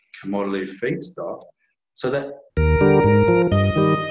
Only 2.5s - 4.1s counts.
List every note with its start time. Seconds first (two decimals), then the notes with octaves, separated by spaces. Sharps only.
2.57 D#2 A#4
2.81 D3 G3
3.04 G#2
3.28 F3
3.52 G2 D#5
3.76 D#3 G3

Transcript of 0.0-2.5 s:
commodity feedstock so that